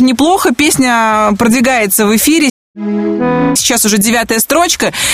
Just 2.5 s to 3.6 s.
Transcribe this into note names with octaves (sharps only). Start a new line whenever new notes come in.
G#3 E4 G#4
E3 B3 C#4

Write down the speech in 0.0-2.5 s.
неплохо. Песня продвигается в эфире.